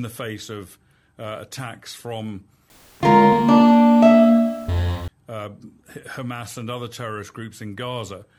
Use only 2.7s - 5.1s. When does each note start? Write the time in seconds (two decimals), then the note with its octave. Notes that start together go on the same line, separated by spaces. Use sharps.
3.03 D3 G#3 F4 A#4
3.32 A#3
3.48 D4
4.02 E5
4.68 F2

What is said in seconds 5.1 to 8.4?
uh, Hamas and other terrorist groups in Gaza